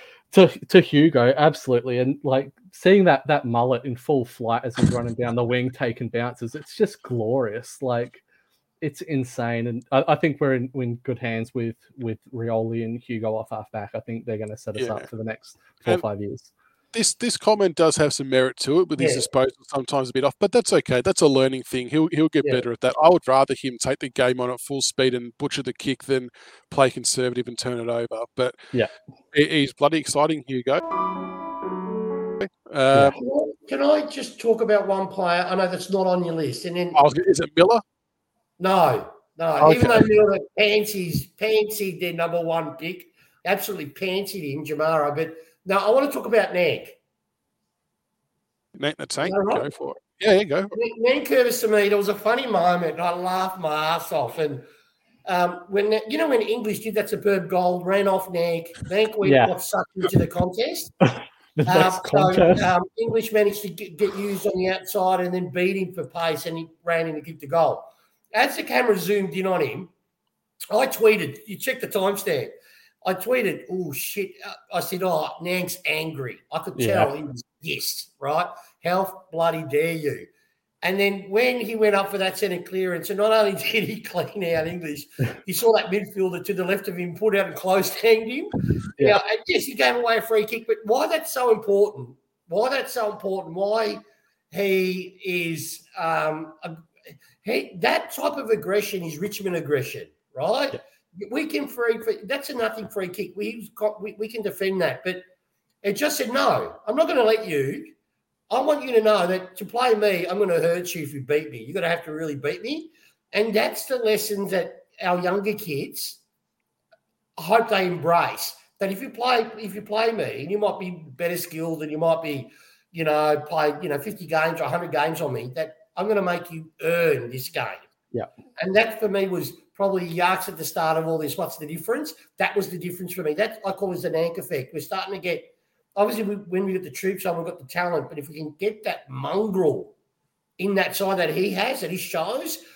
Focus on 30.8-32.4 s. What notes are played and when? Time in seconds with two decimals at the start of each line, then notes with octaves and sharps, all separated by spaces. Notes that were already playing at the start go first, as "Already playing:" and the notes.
Already playing: E4
30.91 F#3 B5 D6
31.15 C#4
31.39 E4
31.63 F#3
31.86 A3
32.10 C#4